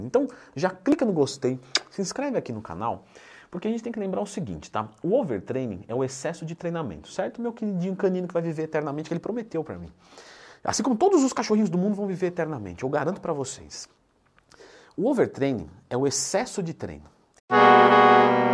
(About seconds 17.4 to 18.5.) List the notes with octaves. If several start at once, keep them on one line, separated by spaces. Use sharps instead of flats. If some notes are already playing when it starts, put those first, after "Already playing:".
B2 G3 A#3 F#4 G#4
F#4 G#4